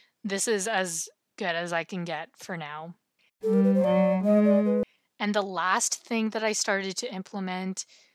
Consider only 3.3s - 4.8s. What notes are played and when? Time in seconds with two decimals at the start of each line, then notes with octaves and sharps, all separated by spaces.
3.43 G3 A4
3.53 A#4
3.64 B4
3.74 C5
3.84 F#3 D5
4.25 G#3 D#5
4.45 D5
4.66 B4